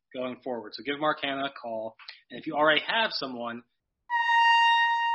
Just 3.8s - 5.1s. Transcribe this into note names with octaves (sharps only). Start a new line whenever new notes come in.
A#5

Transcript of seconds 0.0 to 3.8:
going forward. So give Mark Hanna a call. And if you already have someone,